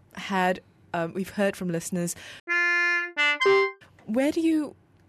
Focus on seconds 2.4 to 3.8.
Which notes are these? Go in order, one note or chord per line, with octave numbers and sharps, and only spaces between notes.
F4
D4
G4 C6 G6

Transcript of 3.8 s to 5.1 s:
where do you,